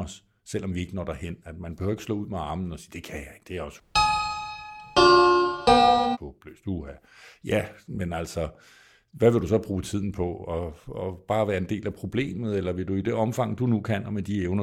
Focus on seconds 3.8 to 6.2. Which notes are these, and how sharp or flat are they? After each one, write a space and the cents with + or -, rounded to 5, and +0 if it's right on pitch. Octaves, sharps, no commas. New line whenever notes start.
G#5 +35 D#6 +15
D4 -30 F4 +30
B3 -45 G5 -5